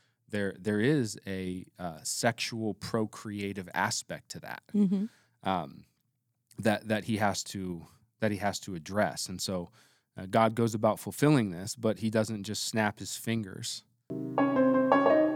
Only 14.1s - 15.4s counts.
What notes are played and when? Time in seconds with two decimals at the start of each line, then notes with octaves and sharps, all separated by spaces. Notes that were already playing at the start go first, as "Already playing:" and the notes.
Already playing: C3 D#3 F#3
14.38 C#4 C#5
14.56 C4 C5
14.74 C4 C5
14.92 C#4 C#5
15.06 C#5
15.10 D#4 D#5